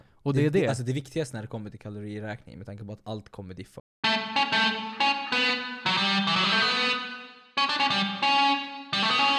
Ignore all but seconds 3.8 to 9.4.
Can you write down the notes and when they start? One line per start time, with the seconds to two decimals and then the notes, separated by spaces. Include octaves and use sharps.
4.04 A3
4.36 C#4
4.52 A3
5.00 C#4
5.32 B3
5.86 F#3
5.97 G3
6.27 E3
6.36 F#3
6.44 G3
6.52 A3
6.62 B3
7.58 C#4
7.69 D4
7.80 C#4
7.90 G3
8.23 C#4
8.93 G3
9.02 A3
9.11 B3
9.19 C#4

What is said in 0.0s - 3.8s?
Och det är det. Alltså det viktigaste när det kommer till kaloriräkning, med tanke på att allt kommer diffa